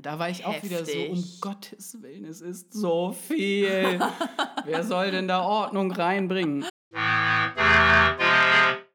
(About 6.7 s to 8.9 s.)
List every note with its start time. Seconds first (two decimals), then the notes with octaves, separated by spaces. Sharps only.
6.93 A2 E3 B3
7.56 E2 C3 E3 A3 G#4
8.19 C3 F3 G#3 B3 F4
8.50 G#4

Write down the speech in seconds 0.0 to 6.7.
Da war ich auch wieder so, um Heftig. Gottes Willen, es ist so viel. Wer soll denn da Ordnung reinbringen?